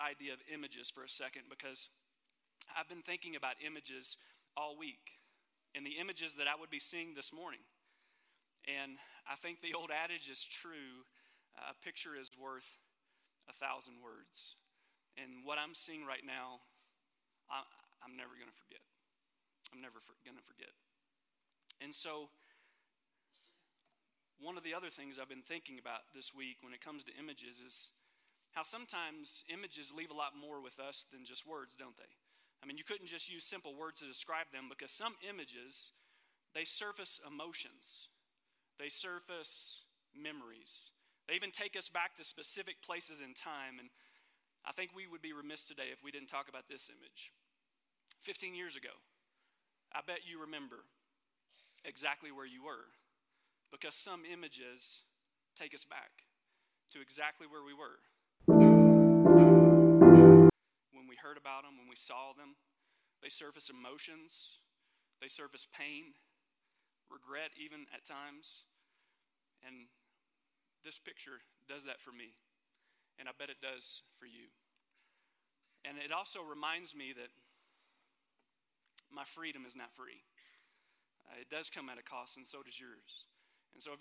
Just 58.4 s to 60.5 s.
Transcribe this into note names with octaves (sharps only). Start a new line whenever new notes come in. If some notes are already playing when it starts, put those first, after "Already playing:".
E3 A3 D4
E3 G3 D4 F4
G2 E3 B3 F4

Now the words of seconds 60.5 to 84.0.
when we heard about them, when we saw them. They surface emotions, they surface pain, regret, even at times. And this picture does that for me, and I bet it does for you. And it also reminds me that my freedom is not free. Uh, it does come at a cost, and so does yours. And so, if